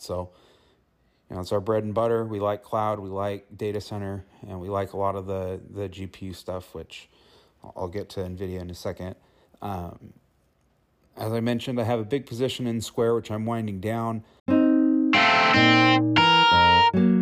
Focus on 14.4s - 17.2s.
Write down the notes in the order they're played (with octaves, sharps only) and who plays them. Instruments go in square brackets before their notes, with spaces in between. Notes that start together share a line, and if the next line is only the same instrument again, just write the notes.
[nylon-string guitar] C4 D#4
[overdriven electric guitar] A3 C4 [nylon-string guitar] F5
[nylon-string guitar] A#2 D#4 [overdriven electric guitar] C4
[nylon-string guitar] E3 [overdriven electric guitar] A#4
[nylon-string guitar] F2
F#3 A#3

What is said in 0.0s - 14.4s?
So, you know, it's our bread and butter. We like cloud, we like data center, and we like a lot of the the GPU stuff, which I'll get to NVIDIA in a second. Um, as I mentioned, I have a big position in Square, which I'm winding down.